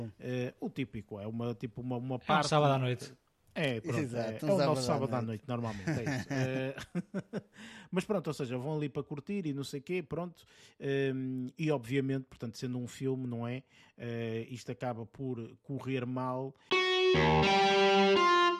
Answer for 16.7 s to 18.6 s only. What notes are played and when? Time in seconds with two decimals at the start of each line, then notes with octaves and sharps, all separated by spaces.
16.72 F#4
17.14 D#2
17.43 G3 G5
18.16 F4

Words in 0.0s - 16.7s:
Uh, o típico, é uma, tipo, uma, uma parte... É um sábado à noite. É, pronto, Exato, é, é o nosso sábado à noite, normalmente, é isso. é, mas pronto, ou seja, vão ali para curtir e não sei o quê, pronto. Um, e obviamente, portanto, sendo um filme, não é? Uh, isto acaba por correr mal